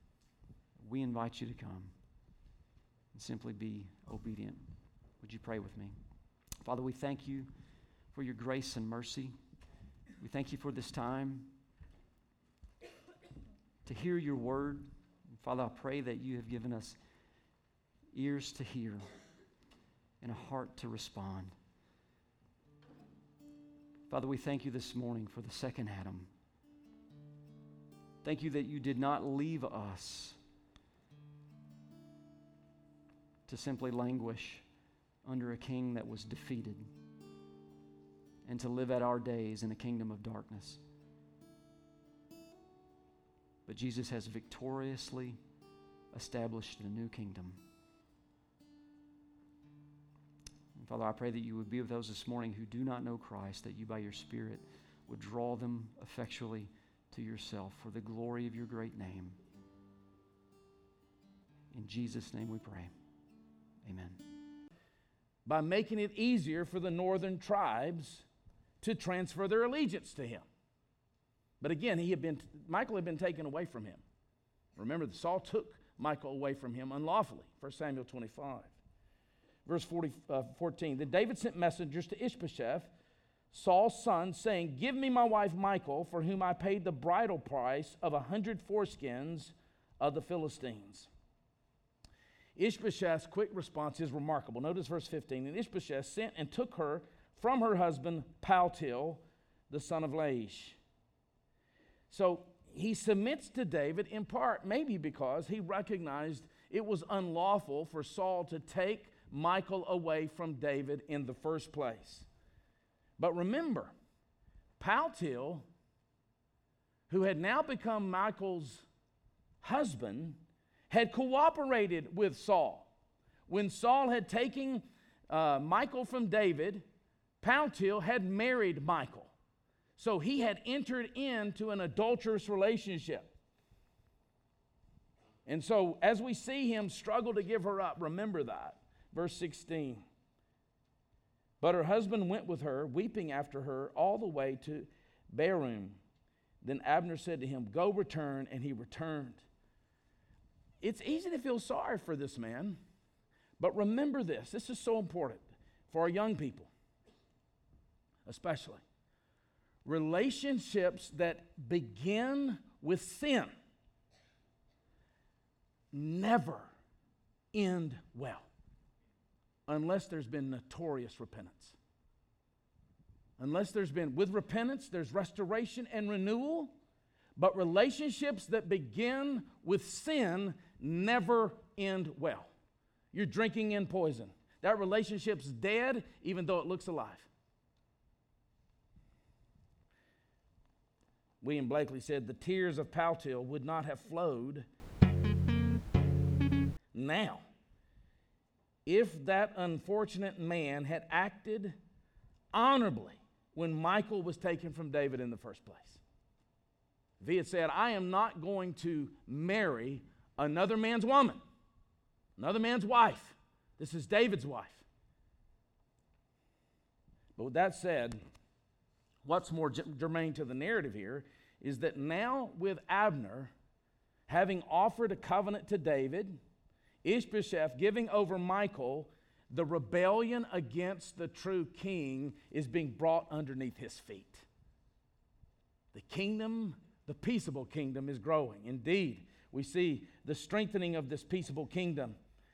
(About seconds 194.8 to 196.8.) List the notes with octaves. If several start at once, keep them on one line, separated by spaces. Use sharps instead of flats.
F2 C#3 F#3
G#3
A#3
F2 C#3
C#4
C#4